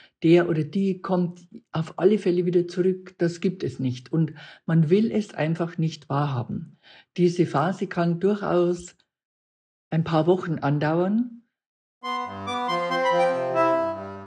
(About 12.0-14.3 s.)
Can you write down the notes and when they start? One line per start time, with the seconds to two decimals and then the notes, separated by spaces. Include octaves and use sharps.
12.04 B3 C6
12.25 G2
12.47 B3 D6
12.68 F3 C6
12.89 C4 C6
13.05 B5
13.11 F3
13.19 G5
13.33 C3
13.54 E4 E5
13.76 G2
13.97 G3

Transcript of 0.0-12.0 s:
Der oder die kommt auf alle Fälle wieder zurück. Das gibt es nicht. Und man will es einfach nicht wahrhaben. Diese Phase kann durchaus ein paar Wochen andauern.